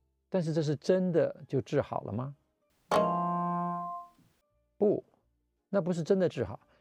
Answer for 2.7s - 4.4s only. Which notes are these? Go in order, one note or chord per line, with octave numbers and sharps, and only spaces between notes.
E3 F3 G3 G#3 A#3 C#4 F5 C6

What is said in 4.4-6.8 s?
不，那不是真的治好，